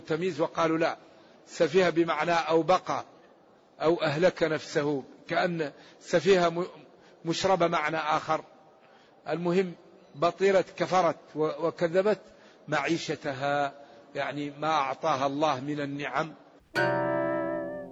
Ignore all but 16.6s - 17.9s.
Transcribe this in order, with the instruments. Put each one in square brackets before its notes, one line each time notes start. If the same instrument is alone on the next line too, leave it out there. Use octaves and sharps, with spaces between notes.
[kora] C3 F3 F#3 [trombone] E4 [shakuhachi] D5 [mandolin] A#5 F#6 G6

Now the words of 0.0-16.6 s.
تمييز وقالوا لا سفيه بمعنى أو بقى أو أهلك نفسه كأن سفيها مشربة معنى آخر. المهم بطيرة كفرت وكذبت معيشتها يعني ما أعطاها الله من النعم